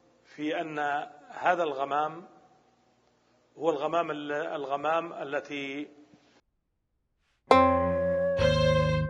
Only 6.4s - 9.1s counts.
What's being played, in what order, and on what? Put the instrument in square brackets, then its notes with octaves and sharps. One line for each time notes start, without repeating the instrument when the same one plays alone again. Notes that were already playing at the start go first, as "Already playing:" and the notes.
[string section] F2 [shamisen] C4 [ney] C#5
[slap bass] G#1 D#2 [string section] C5